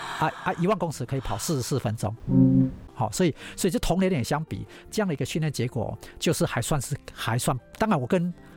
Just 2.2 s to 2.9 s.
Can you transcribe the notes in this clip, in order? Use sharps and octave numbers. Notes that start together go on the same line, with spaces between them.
C3 F#3 C4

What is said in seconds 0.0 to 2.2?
啊啊，一万公尺可以跑四十四分钟。